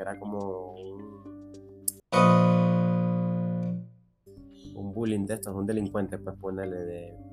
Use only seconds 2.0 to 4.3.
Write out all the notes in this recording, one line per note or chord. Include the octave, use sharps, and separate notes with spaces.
A#1 B4 D#5 C#6